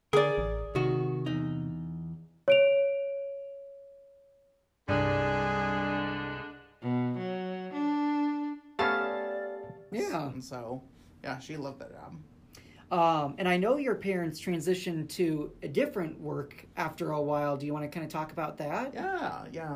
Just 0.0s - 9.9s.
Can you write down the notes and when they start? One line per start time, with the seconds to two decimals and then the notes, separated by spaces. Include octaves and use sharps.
0.13 D3 G#4 A#4 D5
0.38 A1
0.75 C3 D#3 F#4
1.26 E2 D#4
2.48 C#5 D7 F7
4.88 C2 G2 D3 G#3 D4 G#4 D5 D#7
6.82 B2
7.18 F#3
7.73 D4
8.79 A3 B3 C#4 G4 D5 F5 A5 F6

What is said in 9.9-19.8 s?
Yeah. And so, yeah, she loved that job. Um, and I know your parents transitioned to a different work after a while. Do you want to kind of talk about that? Yeah, yeah.